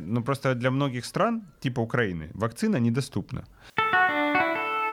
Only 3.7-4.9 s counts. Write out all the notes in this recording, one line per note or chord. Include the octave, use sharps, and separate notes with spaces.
A4
F#4
D4
F#4
E4
A4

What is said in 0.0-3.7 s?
Ну, просто для многих стран, типа Украины, вакцина недоступна.